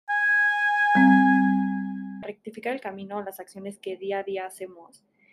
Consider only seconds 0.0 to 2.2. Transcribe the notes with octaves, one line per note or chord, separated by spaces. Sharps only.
G#5
G3 C4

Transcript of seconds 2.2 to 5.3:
rectificar el camino a las acciones que día a día hacemos.